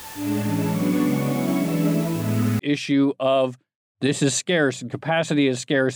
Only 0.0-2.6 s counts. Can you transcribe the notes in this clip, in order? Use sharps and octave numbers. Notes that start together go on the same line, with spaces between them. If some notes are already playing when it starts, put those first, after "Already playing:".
Already playing: A5
A2 G#3 D4
E3 G#3 C#4
F#3 B3 D4 C#6
C#3 G#3 B3 D4
F#3 C#4 E4 C#6
E3 G#3 D4 E6
E3 A3 E4
A2 G#3 B3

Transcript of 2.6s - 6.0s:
issue of this is scarce and capacity is scarce.